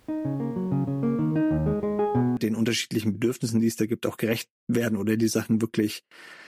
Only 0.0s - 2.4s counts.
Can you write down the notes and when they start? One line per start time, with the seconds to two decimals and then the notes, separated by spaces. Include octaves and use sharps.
0.08 D#4
0.25 C#3
0.40 A#3
0.56 F#3
0.72 C#3
0.87 C#3
1.03 A#3
1.19 D#3
1.36 D#4
1.51 D#2
1.66 G#3
1.83 G#3
1.99 G#4
2.15 B2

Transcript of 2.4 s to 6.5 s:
den unterschiedlichen Bedürfnissen, die es da gibt, auch gerecht werden oder die Sachen wirklich